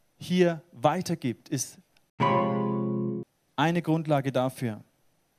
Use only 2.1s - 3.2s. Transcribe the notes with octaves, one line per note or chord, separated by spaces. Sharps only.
C3 F3 G#3 F4 C#5 B5